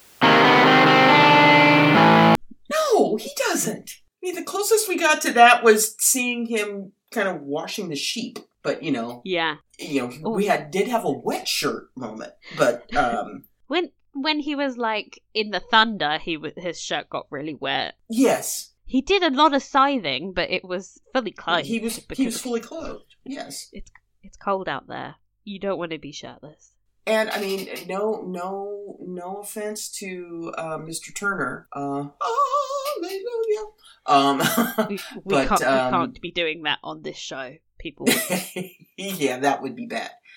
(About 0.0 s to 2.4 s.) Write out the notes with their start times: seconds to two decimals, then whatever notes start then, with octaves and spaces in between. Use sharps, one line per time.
0.23 C3 D#3 A#3
0.45 B3
0.66 C4
0.87 C4
1.08 D4
1.94 A2 E3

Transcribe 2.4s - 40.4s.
no, he doesn't. I mean, the closest we got to that was seeing him kind of washing the sheep. But you know, yeah you know, Oh. we had did have a wet shirt moment. But um, when when he was like in the thunder he his shirt got really wet yes, he did a lot of scything but it was fully clothed he was he was fully clothed. Yes, it's it's cold out there you don't want to be shirtless and I mean, no, no, no offense to uh, Mr. Turner. Uh, hallelujah. Um, We, we But, can't, um, we can't be doing that on this show, people. yeah, that would be bad.